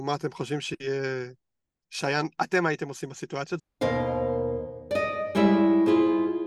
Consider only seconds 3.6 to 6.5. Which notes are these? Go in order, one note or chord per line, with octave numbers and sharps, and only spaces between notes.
D#2 B2 A#4 C5 F5
D5 D#5
G3 G#3 E4 C#5 D5 E5
E4 F4 G#4 C5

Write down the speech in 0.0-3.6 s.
מה אתם חושבים שיהיה, שאתם הייתם עושים בסיטואציות,